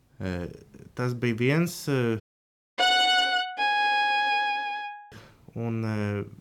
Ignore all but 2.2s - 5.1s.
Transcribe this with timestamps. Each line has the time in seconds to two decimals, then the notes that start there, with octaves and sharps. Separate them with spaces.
2.78 F#5 F#6
3.58 G#5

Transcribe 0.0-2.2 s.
tas bija viens,